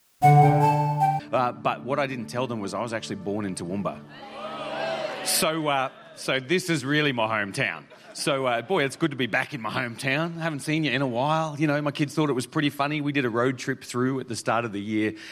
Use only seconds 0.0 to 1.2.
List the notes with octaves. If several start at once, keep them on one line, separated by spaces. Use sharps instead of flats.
D3 F#5
G5
A5
G5